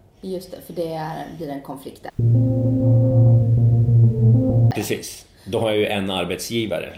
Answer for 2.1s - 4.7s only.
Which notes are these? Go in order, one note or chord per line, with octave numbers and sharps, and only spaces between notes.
A#2
C4
A#2
C4
A#2
C4
A#2
A#2
A#2
A#2
A#2
A#2
A3
A#2
C4
A#2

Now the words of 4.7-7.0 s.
precis. Då har jag ju en arbetsgivare.